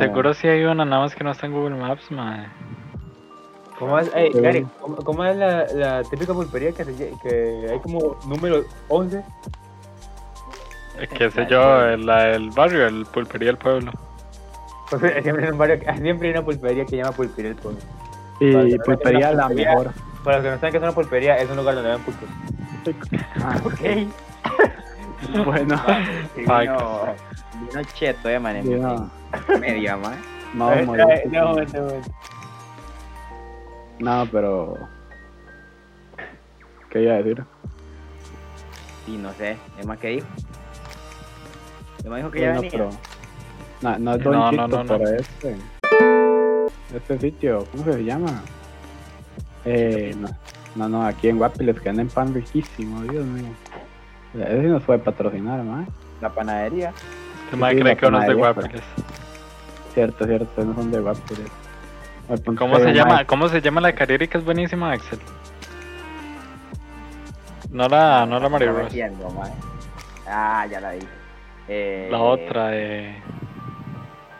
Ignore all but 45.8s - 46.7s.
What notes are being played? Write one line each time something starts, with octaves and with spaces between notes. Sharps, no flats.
D5
A4
B3